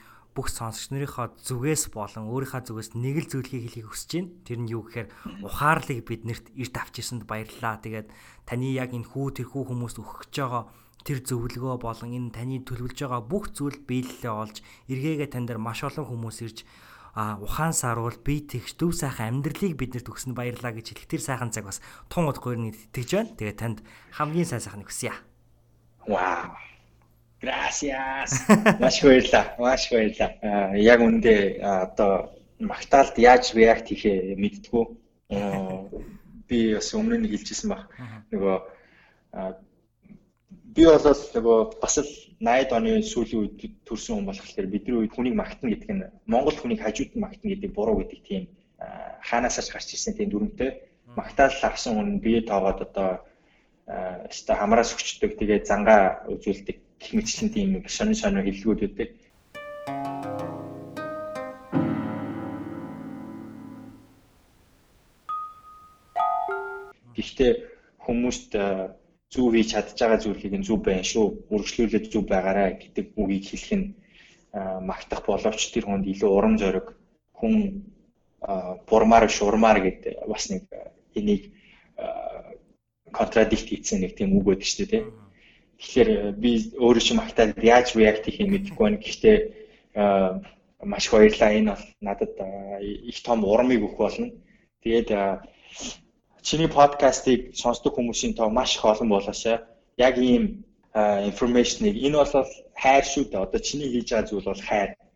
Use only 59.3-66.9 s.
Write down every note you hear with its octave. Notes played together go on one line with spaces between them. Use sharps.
D5
C#3
F#3
G#2
E2
D#4
C4
F#2 A2 D3 E3 C4 D#4
D#6
F5 F#5 G#5 A5 D#6
G4 F6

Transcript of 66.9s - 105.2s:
Гэхдээ хүмүүст зүв хийж чадж байгаа зүйлийг нь зүв байна шүү. Үргэлжлүүлээд зүв байгаарай гэдэг үгийг хэлэх нь магтах боловч тэр хүнд илүү урам зориг хүн бурмаар шурмаар гэдэг бас нэг энийг контрадикт хийсэн нэг тийм үг байдаг шүү дээ. Тэгэхээр би өөрөө ч магтаад яаж react хийх юм мэдэхгүй байна. Гэхдээ маш баярлалаа. Энэ бол надад их том урамыг өгөх болно. Тэгээд чиний подкастыг сонсдог хүмүүсийн тоо маш их олон болоосаа яг ийм информашныг энэ бол хайр шүү дээ. Одоо чиний хийж байгаа зүйл бол хайр.